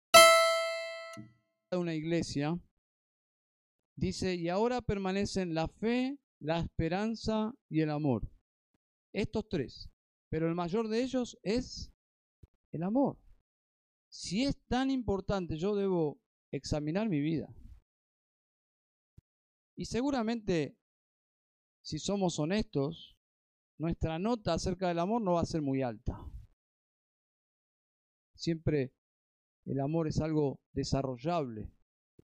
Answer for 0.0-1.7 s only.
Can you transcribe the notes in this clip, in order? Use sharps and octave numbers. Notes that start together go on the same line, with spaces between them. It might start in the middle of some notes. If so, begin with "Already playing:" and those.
E5 C6